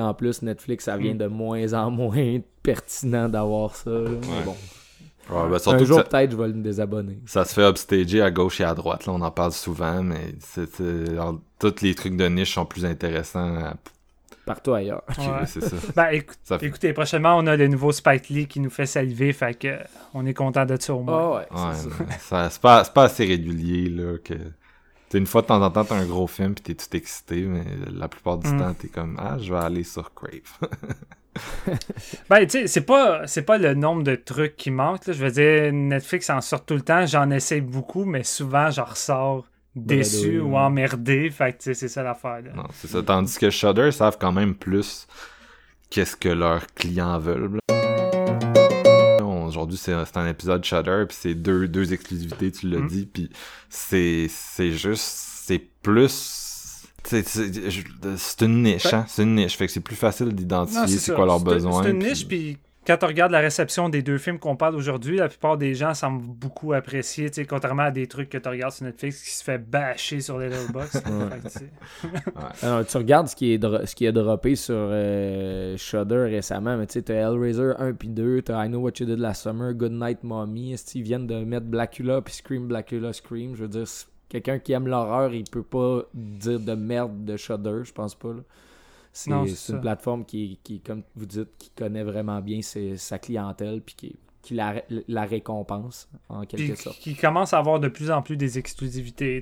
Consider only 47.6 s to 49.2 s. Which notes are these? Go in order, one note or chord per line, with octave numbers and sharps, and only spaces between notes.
A#2 C#5
A#2
F#3
F#3
A#2
A#2
F#3 C#5
F#3 C5
A#2 C#5
A#2